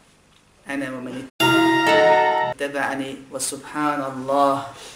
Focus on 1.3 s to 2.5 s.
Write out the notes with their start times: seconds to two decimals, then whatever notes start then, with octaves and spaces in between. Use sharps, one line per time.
1.40 E4 F#4 F5 A#5
1.86 A4 D#5 F#5